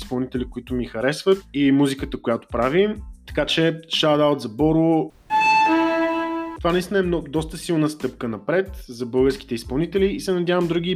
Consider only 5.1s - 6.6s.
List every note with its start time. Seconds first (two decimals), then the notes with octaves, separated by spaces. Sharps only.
5.31 A5
5.69 E4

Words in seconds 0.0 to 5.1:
изпълнители, които ми харесват и музиката, която прави. Така че, шаут за Боро.